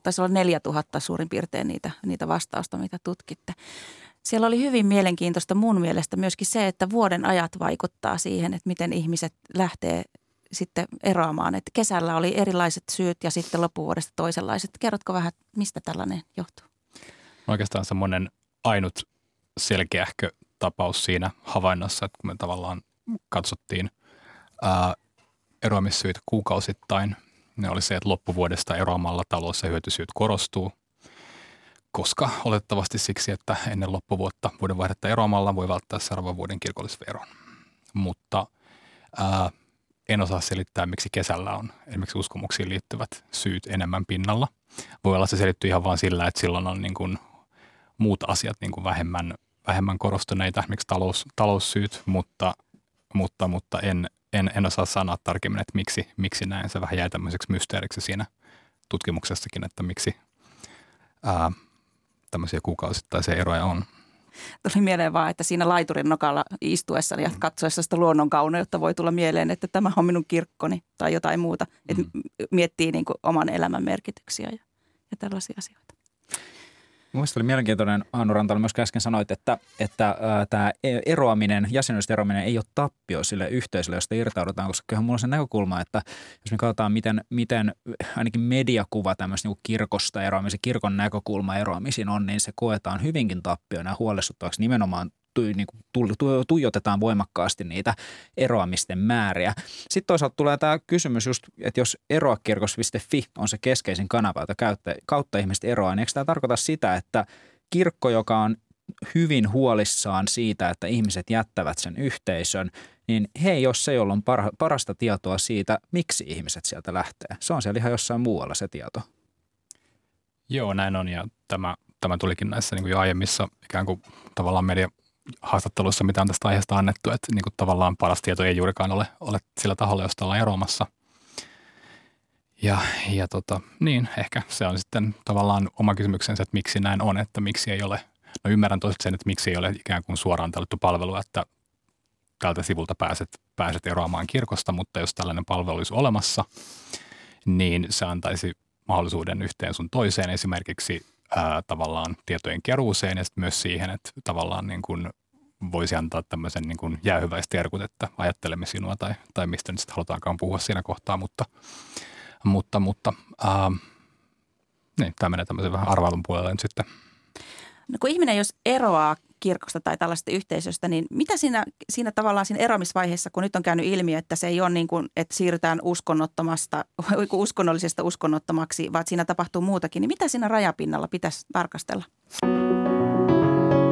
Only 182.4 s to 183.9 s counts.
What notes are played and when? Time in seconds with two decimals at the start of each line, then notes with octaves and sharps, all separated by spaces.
182.42 F#3 B3
182.56 F#3
182.70 F#3
182.86 F#3 C#4
183.00 B2
183.14 F#3
183.28 C#3 E4
183.42 C#3
183.57 F#3
183.71 C#3 C#4